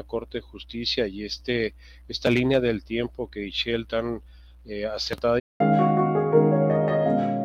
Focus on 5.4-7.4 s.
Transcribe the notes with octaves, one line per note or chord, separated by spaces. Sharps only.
D#3 G#3 C#4 F5
F#4
F#4
G#4
D#3 G#3 C#4 A#4
C#5
D#5
D#5
B2 G#3 C#4 F5